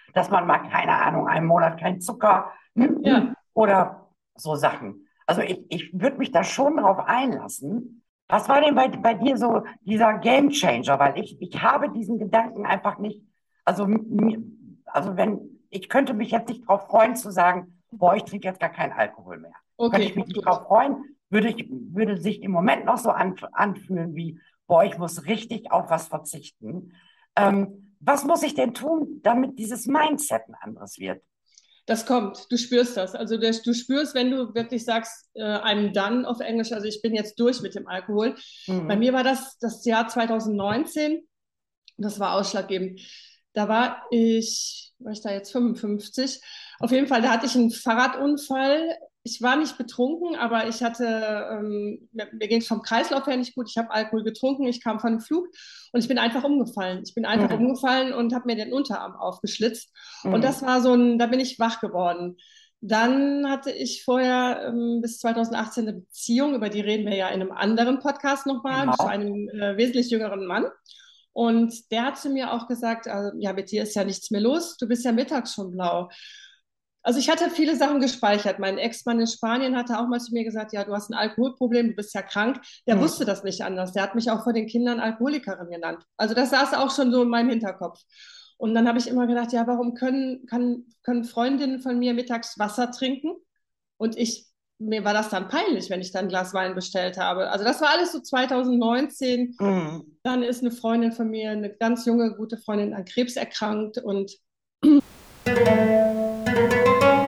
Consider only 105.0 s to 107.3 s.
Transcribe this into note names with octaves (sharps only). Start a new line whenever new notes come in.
B3
A#3
A3
B3
A#3
B3
C4
C#4